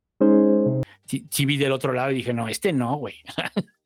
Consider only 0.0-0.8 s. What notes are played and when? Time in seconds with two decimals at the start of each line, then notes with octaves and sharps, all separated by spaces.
0.21 G#3 C#4 D#4 G#4 C5
0.66 C3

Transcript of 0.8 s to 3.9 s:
sí, sí vi del otro lado y dije, no, este no, güey.